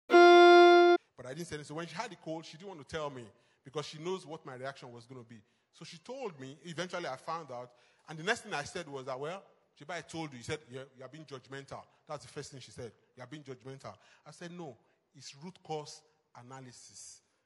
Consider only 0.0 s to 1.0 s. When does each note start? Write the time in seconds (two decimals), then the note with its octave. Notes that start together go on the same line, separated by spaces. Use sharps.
0.10 F4 F5